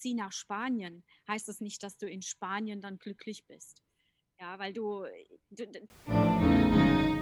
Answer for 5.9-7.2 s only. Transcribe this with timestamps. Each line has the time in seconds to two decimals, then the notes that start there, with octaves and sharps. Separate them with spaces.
6.08 A1 A2 F3 D4
6.38 E2 C#3 F#3 A3 D#4
6.69 G1 F#2 C#3 F3 G#3 D#4